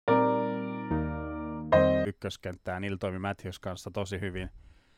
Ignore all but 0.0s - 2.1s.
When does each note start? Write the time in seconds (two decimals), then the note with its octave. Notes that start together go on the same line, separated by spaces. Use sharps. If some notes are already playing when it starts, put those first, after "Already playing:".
0.08 A#2 G3 C4 D#4 A#4 D5
0.90 D#2 D#3 A#3 D#4
1.72 F2 D#3 G3 C4 C5 D#5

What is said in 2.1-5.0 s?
ykköskenttään, niillä toimi Matthews kanssa tosi hyvin.